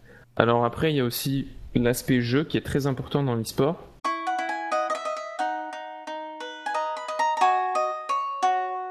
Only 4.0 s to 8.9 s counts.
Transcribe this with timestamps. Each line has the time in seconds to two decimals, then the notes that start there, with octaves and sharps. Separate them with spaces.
4.04 E4 C#6
4.27 F#5
4.39 E4
4.49 G#5
4.72 D#5 F#5
4.90 D#5
4.95 E5
5.05 D#5
5.17 E5
5.39 D#4 F#5
5.73 D#4
6.07 D#4
6.40 B4
6.66 G#5
6.74 D#5 A#5
6.97 B5
7.08 D#5
7.19 A#5
7.37 A#5
7.41 F#4 G#5
7.75 D#5
8.09 C#5
8.43 F#4